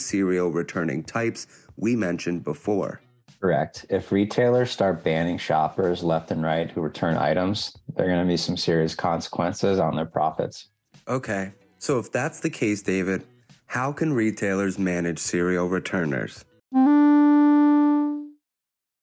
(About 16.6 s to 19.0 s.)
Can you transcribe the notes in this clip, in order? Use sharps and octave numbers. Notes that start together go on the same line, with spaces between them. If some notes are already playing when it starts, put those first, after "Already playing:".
C4
D4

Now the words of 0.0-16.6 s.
serial returning types we mentioned before. Correct. If retailers start banning shoppers left and right who return items, there are going to be some serious consequences on their profits. Okay, so if that's the case, David, how can retailers manage serial returners?